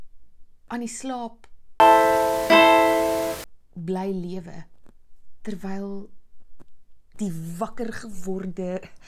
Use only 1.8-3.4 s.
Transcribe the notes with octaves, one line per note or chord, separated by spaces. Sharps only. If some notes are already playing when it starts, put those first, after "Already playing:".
Already playing: E4 A4 C5 A5
E4 A4 C5